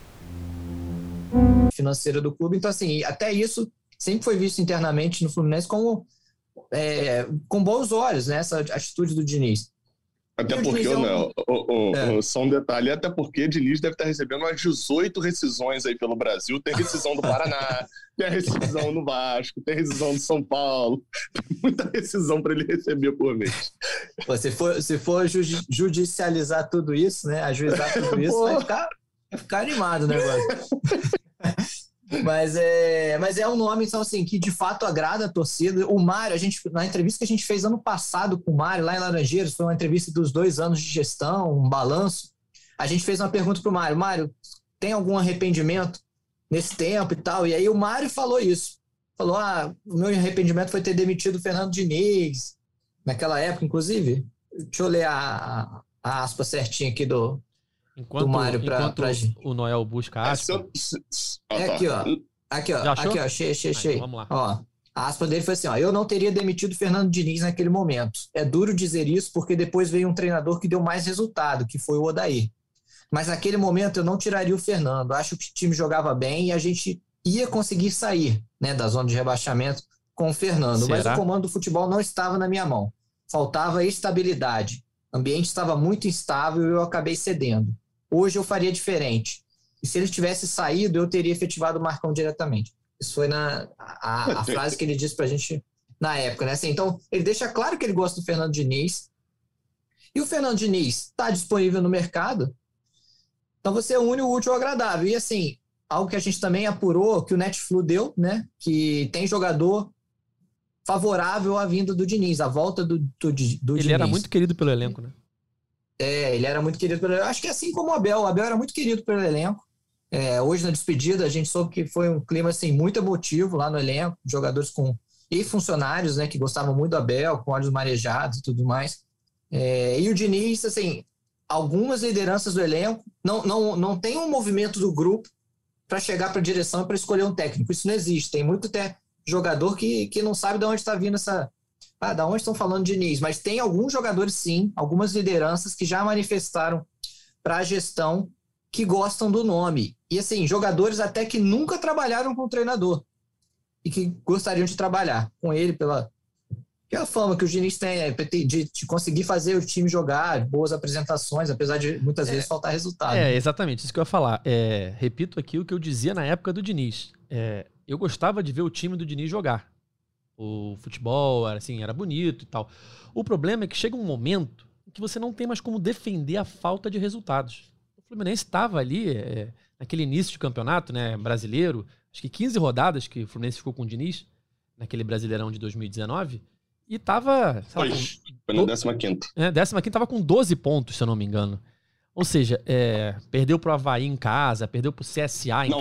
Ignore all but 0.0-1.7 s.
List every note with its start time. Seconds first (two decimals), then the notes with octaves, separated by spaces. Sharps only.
0.22 F2
1.33 C2 G2 B3 C4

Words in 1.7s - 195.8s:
financeira do clube, então assim, até isso sempre foi visto internamente no Fluminense como é, com bons olhos, né, essa atitude do Diniz. Até porque, é um... o, o, é. só um detalhe, até porque Diniz deve estar recebendo umas 18 rescisões aí pelo Brasil. Tem rescisão do Paraná, tem a rescisão no Vasco, tem rescisão do São Paulo. Tem muita rescisão para ele receber por mês. Pô, se for, se for judicializar tudo isso, né? Ajuizar tudo isso, vai ficar, vai ficar animado o negócio. Mas é, mas é um nome, então, assim, que de fato agrada a torcida. O Mário, a gente, na entrevista que a gente fez ano passado com o Mário, lá em Laranjeiras, foi uma entrevista dos dois anos de gestão, um balanço. A gente fez uma pergunta para o Mário: Mário, tem algum arrependimento nesse tempo e tal? E aí o Mário falou isso. Falou: ah, o meu arrependimento foi ter demitido o Fernando Diniz, naquela época, inclusive. Deixa eu ler a, a aspa certinha aqui do, Enquanto, do Mário pra, enquanto pra... o Noel busca aspa. É, é aqui, ó. Aqui, ó. Aqui, ó. Achei, achei, achei. Vamos lá. Ó. A aspa dele foi assim: ó, eu não teria demitido o Fernando Diniz naquele momento. É duro dizer isso porque depois veio um treinador que deu mais resultado, que foi o Odair. Mas naquele momento eu não tiraria o Fernando. Acho que o time jogava bem e a gente ia conseguir sair né, da zona de rebaixamento com o Fernando. Será? Mas o comando do futebol não estava na minha mão. Faltava estabilidade. O ambiente estava muito instável e eu acabei cedendo. Hoje eu faria diferente. E se ele tivesse saído, eu teria efetivado o Marcão diretamente. Isso foi na, a, a frase que ele disse pra gente na época, né? Assim, então, ele deixa claro que ele gosta do Fernando Diniz. E o Fernando Diniz está disponível no mercado. Então você une o útil ao agradável. E assim, algo que a gente também apurou, que o Netflu deu, né? Que tem jogador favorável à vinda do Diniz, à volta do, do, do ele Diniz. Ele era muito querido pelo elenco, né? É, ele era muito querido pelo elenco. Acho que assim como o Abel. O Abel era muito querido pelo elenco. É, hoje, na despedida, a gente soube que foi um clima assim, muito emotivo lá no elenco, jogadores com e funcionários né, que gostavam muito do Abel, com olhos marejados e tudo mais. É, e o Diniz, assim, algumas lideranças do elenco não, não, não tem um movimento do grupo para chegar para a direção e para escolher um técnico. Isso não existe. Tem muito até jogador que, que não sabe de onde está vindo essa. Ah, da onde estão falando Diniz? Mas tem alguns jogadores, sim, algumas lideranças que já manifestaram para a gestão que gostam do nome. E assim, jogadores até que nunca trabalharam com o treinador e que gostariam de trabalhar com ele pela, pela fama que o Diniz tem é, de, de, conseguir fazer o time jogar, boas apresentações, apesar de muitas é, vezes faltar resultado. É, exatamente, isso que eu ia falar. É, repito aqui o que eu dizia na época do Diniz. É, eu gostava de ver o time do Diniz jogar. O futebol, assim, era bonito e tal. O problema é que chega um momento que você não tem mais como defender a falta de resultados. Fluminense estava ali é, naquele início de campeonato né, brasileiro, acho que 15 rodadas que o Fluminense ficou com o Diniz, naquele Brasileirão de 2019, e estava. Foi, foi na 15. É, 15 estava com 12 pontos, se eu não me engano. Ou seja, é, perdeu pro Havaí em casa, perdeu pro CSA em não, casa.